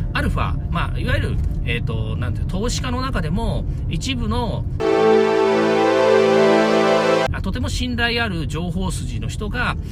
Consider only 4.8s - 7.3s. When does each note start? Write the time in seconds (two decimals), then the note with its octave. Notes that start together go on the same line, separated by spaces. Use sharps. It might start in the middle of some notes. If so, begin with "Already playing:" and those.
Already playing: A2 E3 A3 G4 A4
5.00 A4
5.30 B4
5.61 C5
5.91 D5
6.22 E5
6.52 D5
6.82 C5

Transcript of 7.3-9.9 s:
とても信頼ある情報筋の人が、